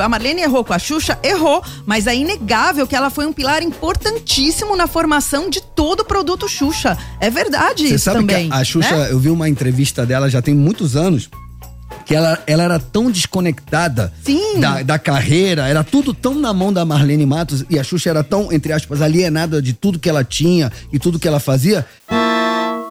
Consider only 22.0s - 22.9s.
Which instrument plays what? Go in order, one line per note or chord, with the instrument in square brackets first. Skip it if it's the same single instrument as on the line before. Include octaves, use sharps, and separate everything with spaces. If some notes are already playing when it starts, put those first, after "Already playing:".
[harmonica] F3 A5 [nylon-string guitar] A#3 [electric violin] E4 E5 [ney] C#6